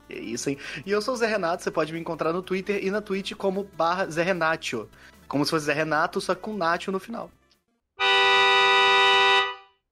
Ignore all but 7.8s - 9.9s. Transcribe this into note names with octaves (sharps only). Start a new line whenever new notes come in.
G4 B4 G5 A5 B5 D#6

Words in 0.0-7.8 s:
É isso, hein? E eu sou o Zé Renato. Você pode me encontrar no Twitter e na Twitch como barra Zé Renatio. Como se fosse Zé Renato, só com Natio no final.